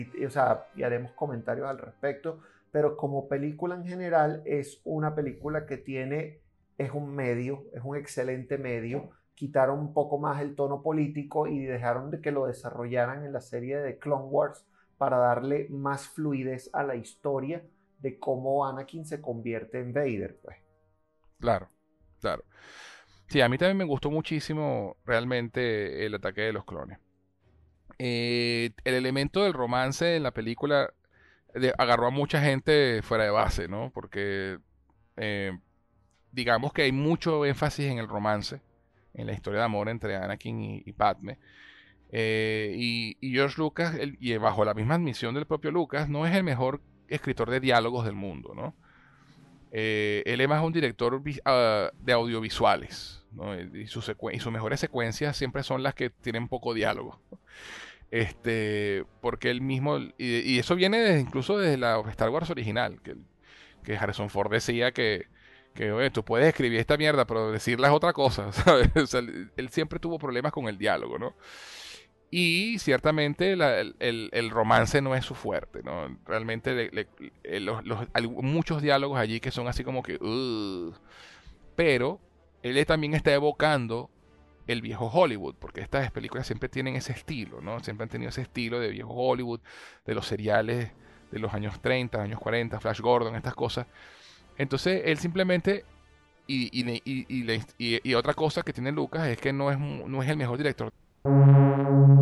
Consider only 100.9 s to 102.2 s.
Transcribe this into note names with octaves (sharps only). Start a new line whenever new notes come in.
C#3